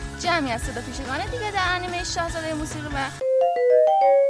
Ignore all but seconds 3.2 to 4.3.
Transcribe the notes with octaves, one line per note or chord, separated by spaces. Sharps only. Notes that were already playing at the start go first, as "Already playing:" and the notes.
C5
F5
B4
D#5
G5
C#5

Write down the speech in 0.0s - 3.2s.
جمعی از صدا پیشگان دیگه در انیمه شاهزاده موسیقی و